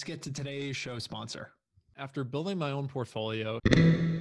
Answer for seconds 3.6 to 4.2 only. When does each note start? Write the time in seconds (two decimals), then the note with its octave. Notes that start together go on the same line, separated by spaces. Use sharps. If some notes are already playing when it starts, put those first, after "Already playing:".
3.65 G2
3.71 A#2
3.76 E3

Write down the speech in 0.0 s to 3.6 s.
get to today's show sponsor. After building my own portfolio,